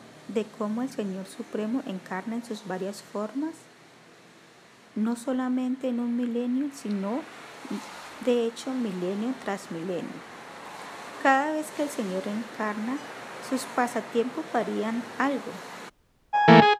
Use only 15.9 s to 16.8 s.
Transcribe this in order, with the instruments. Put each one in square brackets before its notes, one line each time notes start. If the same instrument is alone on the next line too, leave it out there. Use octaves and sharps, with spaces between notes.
[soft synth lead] G#5
[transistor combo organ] E3 A3 A#3
G#4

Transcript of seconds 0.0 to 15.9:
de cómo el Señor Supremo encarna en sus varias formas, no solamente en un milenio, sino de hecho milenio tras milenio. Cada vez que el Señor encarna, sus pasatiempos varían algo,